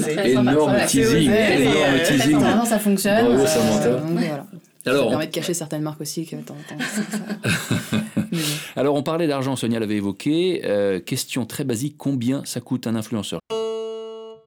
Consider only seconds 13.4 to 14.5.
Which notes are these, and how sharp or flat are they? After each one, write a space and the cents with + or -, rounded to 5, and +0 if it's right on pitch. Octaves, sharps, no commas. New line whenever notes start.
A3 +20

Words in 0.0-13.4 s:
osé. Très sympa. Énorme teasing, c'est osé. énorme teasing. Ça fonctionne. Bravo, Samantha. donc, voilà. Alors, ça on- permet de cacher certaines marques aussi que ça. Mais. Alors, on parlait d'argent, Sonia l'avait évoqué. Euh, question très basique combien ça coûte un influenceur?